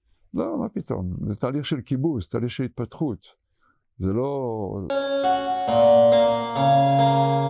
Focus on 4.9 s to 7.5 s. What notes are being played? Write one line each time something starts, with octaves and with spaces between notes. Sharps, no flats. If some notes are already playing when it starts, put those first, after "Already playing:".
Already playing: C#4
F#4
A#2
A#3
C#3
A#3